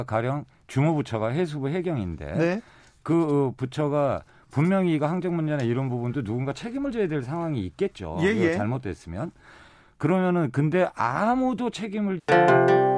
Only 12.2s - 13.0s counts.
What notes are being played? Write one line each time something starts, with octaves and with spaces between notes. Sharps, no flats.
D3 F3
C3
G3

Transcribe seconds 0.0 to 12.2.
가령 주무 부처가 해수부 해경인데 네. 그 어, 부처가 분명히 이거 항적 문제나 이런 부분도 누군가 책임을 져야 될 상황이 있겠죠. 예, 예. 잘못됐으면. 그러면은 근데 아무도 책임을